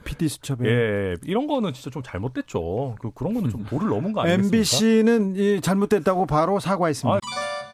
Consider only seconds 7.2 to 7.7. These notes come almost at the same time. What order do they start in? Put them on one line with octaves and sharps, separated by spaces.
B5 D6 F#5 D5 F5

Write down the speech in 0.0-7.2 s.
PD 수첩에. 예. 이런 거는 진짜 좀 잘못됐죠. 그 그런 거는 좀 도를 넘은 거 아니겠습니까? MBC는 이 잘못됐다고 바로 사과했습니다.